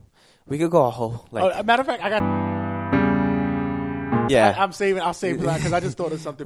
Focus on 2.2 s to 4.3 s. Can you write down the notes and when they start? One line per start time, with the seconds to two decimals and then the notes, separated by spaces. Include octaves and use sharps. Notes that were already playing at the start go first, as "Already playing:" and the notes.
Already playing: G2 E3 G3 B3
2.92 E2 C#3 G3
4.12 A#2 G#3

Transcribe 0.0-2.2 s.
we could go a whole like. oh, matter of fact, I got.